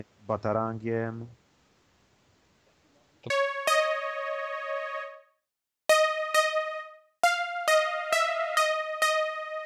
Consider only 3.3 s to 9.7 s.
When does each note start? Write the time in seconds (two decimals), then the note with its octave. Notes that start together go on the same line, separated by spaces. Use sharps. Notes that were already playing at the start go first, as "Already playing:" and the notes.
Already playing: C#5
3.67 D#5
5.89 D#5
6.34 D#5
7.23 F5
7.68 D#5
8.13 E5
8.57 D#5
9.02 D#5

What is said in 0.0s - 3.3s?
Tak. batarangiem. To